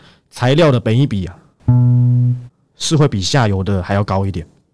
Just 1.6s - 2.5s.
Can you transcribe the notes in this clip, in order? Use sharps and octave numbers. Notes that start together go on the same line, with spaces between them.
B2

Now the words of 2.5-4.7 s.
是会比下游的还要高一点，